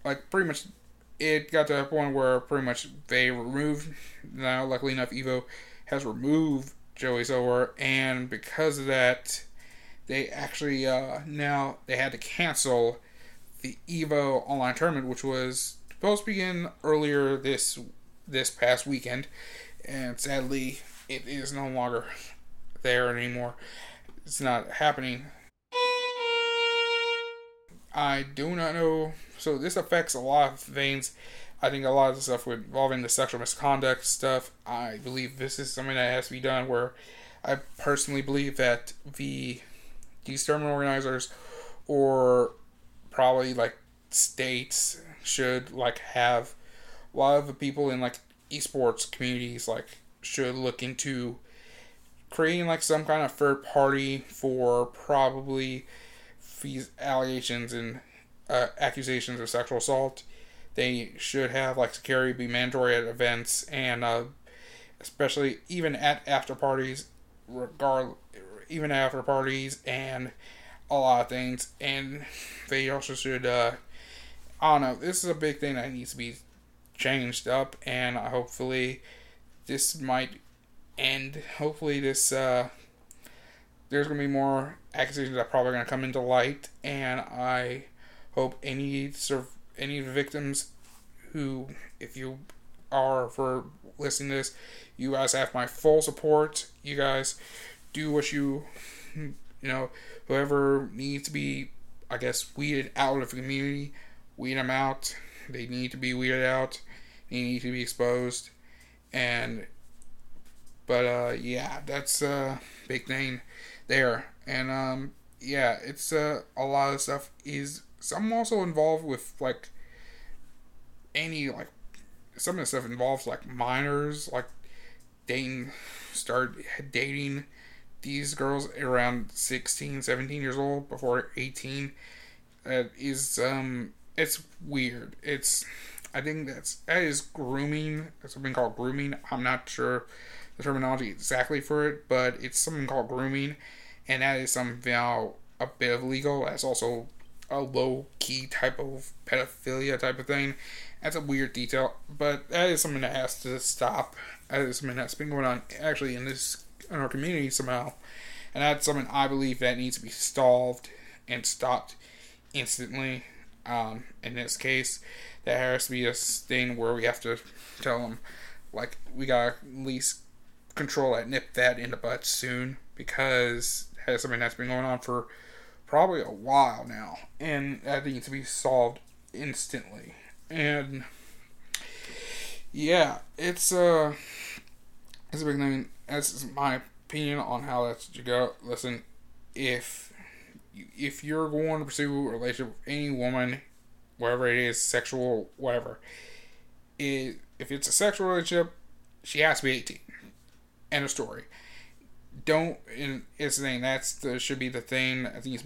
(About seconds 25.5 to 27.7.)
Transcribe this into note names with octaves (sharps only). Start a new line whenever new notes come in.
B4
A#4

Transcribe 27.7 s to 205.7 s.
I do not know. So this affects a lot of things. I think a lot of the stuff involving the sexual misconduct stuff. I believe this is something that has to be done. Where I personally believe that the these tournament organizers or probably like states should like have a lot of the people in like esports communities like should look into creating like some kind of third party for probably these allegations and uh, accusations of sexual assault. They should have like security be mandatory at events and uh, especially even at after parties, regard even after parties and a lot of things. And they also should. Uh, I don't know. This is a big thing that needs to be changed up, and hopefully this might end. Hopefully this uh, there's gonna be more accusations that are probably gonna come into light, and I hope any serve any victims who, if you are for listening to this, you guys have my full support. You guys do what you you know whoever needs to be I guess weeded out of the community, weed them out. They need to be weeded out They need to be exposed. And, but uh, yeah, that's a big thing there. And um, yeah, it's uh, a lot of stuff is. I'm also involved with like any like some of the stuff involves like minors, like dating, start dating these girls around 16, 17 years old before 18. That is um, it's weird. It's I think that's that is grooming. That's something called grooming. I'm not sure the terminology exactly for it, but it's something called grooming, and that is something now a bit of legal. That's also a low key type of pedophilia type of thing. That's a weird detail, but that is something that has to stop. That is something that's been going on actually in this in our community somehow, and that's something I believe that needs to be stalled and stopped instantly. Um, in this case, that has to be a thing where we have to tell them, like, we gotta at least control that, nip that in the butt soon because that's something that's been going on for probably a while now, and that needs to be solved instantly. And yeah, it's uh, it's a big thing. That's my opinion on how that should go. Listen, if if you're going to pursue a relationship with any woman, whatever it is, sexual, whatever, it, if it's a sexual relationship, she has to be 18. End of story. Don't, and it's the thing, that's the, should be the thing, I think needs to